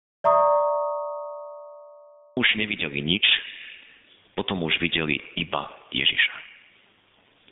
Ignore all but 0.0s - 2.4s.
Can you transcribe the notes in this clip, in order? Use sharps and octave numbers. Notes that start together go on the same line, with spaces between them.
D5 E5 A#5 C#6 D#6